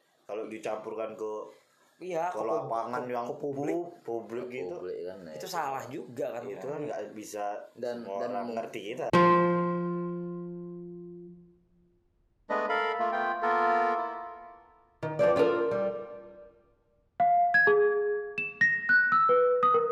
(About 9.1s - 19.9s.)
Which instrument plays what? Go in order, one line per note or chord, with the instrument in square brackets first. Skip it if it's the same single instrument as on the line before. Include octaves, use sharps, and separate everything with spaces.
[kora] F3 C5
[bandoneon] G#3 A3 B3 D4 B4 D#5
A4 A#4 F5 B5
A3 A#3 F4
A3 B3 F4 G5
A#3 B3 F4 A4 A#4
E4
[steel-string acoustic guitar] D#3
E2 F3 C4 D5
F4 G4 A4 A#4
G3
[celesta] F5
G#6
G#4
E7
A#6
F#6
E6
B4
D#6
A#4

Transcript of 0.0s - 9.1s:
kalau dicampurkan ke iya ke lapangan ke- yang ke publik. pu- publik gitu. publik kan ya. itu salah juga kan. Itu kan nggak bisa dan semua dan orang ngerti kita.